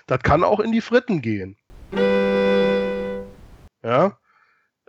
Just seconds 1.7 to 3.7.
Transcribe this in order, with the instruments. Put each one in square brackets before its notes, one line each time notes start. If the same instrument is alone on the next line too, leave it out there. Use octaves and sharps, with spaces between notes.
[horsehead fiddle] G3 B4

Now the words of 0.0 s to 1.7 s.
Das kann auch in die Fritten gehen.